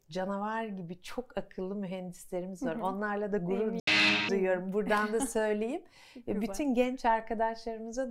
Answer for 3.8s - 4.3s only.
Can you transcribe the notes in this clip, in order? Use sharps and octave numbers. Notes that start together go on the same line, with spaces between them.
G#2